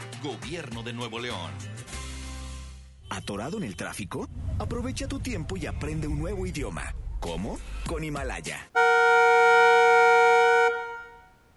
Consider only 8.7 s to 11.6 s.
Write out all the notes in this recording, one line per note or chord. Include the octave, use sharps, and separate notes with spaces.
A#4 F#5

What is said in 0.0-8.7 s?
Gobierno de Nuevo León. ¿Atorado en el tráfico? Aprovecha tu tiempo y aprende un nuevo idioma. ¿Cómo? Con Himalaya.